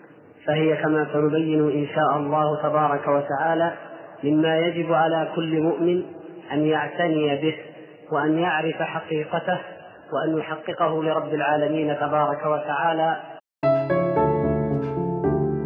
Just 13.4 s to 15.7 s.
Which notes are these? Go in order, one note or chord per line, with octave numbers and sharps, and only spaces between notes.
C#3 E5
F3 C#5
D2 A4
D2
C#3
F3
D2 G4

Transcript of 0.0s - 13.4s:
فهي كما سنبين إن شاء الله تبارك وتعالى مما يجب على كل مؤمن أن يعتني به وأن يعرف حقيقته وأن يحققه لرب العالمين تبارك وتعالى